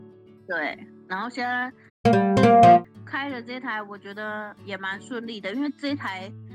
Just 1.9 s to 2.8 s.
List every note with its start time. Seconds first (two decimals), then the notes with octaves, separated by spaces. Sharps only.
2.05 A#3
2.13 G3
2.37 C4
2.43 A#3
2.63 F3